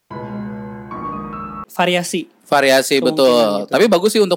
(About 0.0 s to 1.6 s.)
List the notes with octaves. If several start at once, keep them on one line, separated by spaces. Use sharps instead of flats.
C#2 B2 G#3 B5
A#1 G#2 D#3 C#6
D#6
E6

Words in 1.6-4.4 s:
variasi. variasi betul. gitu. Tapi bagus sih untuk